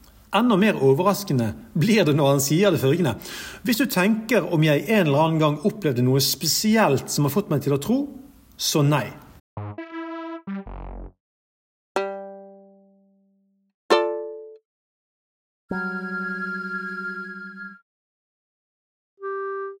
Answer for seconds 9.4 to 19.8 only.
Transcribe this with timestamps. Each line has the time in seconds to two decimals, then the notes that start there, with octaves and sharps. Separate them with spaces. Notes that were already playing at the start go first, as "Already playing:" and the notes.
9.57 G#2
9.78 E4
9.92 E4
10.47 G3
10.66 F#1
11.96 G3
13.90 F4 A4 D5
15.71 F#3 G3 F6 G#6
19.20 G4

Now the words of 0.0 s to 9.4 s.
Enda mer overraskende blir det når han sier det følgende. Hvis du tenker om jeg en eller annen gang opplevde noe spesielt som har fått meg til å tro, så nei.